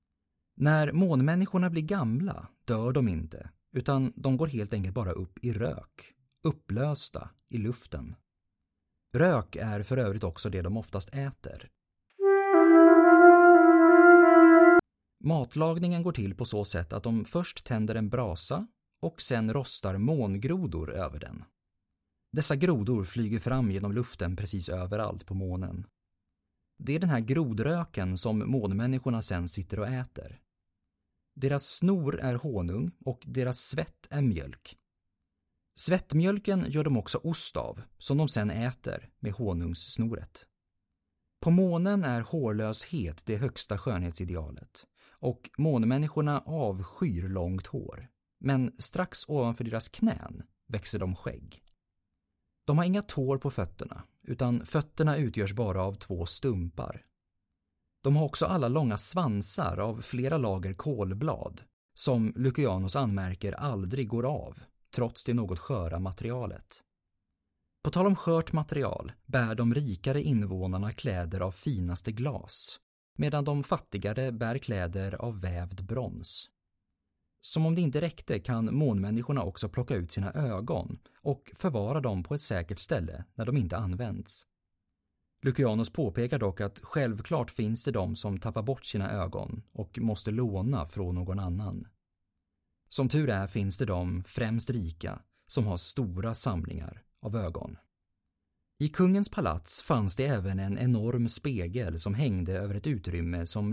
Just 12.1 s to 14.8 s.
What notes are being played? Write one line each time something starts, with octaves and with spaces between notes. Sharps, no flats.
G4
E4
F4
E4
F4
F4
E4
F4
E4
F4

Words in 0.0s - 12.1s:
När månmänniskorna blir gamla dör de inte, utan de går helt enkelt bara upp i rök, upplösta i luften. Rök är för övrigt också det de oftast äter.